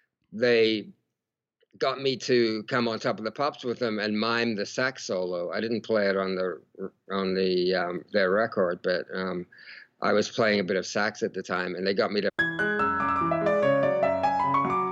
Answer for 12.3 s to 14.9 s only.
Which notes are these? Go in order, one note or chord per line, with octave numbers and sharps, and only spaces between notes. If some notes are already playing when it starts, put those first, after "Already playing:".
E3 G#6
G#3 F#6
F#2 E6
F#2 D6
E6
D6
E3
E5
G#3
D5
C#3 C#5
F#3 D5
F#2 E5
F#2 G#5
C#3 B5
C#6
F#3
D6